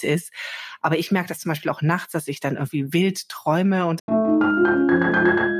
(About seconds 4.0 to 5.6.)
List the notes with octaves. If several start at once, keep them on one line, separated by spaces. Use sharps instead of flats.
A3
D#4
G#3 F6
F4
G6
C#4
F3 G#6
G#6
G#3
G6
F4 G#6
G#3 G#6